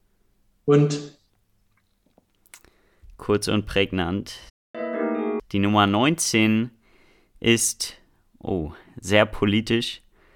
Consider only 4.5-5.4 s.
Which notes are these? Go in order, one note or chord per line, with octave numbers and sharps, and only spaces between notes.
A#3 E4 B4 D#5 E5
A3 A#3 D#4 G4 A#4
F#4 G#4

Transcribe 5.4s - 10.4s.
Die Nummer 19 ist, oh, sehr politisch.